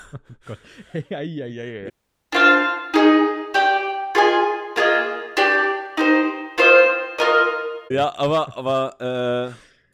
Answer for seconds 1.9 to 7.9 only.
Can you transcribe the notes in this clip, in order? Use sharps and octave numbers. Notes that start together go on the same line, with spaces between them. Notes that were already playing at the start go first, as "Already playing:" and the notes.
D4 F4 C5 F5
D#4 G#4 D#5
G4 D5 G5
F4 G#4 D#5 G#5
A#3 F4 G#4 D#5
D4 G4 D5
D#4 G4 C5
C4 F4 C5 D#5
F4 A#4 D#5